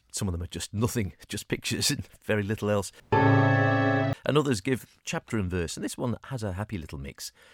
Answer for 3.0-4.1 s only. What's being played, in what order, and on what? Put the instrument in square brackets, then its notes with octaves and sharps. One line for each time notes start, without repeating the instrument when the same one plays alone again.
[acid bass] A2 [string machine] C#3 E5 [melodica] C4 C#5 D5 [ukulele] A4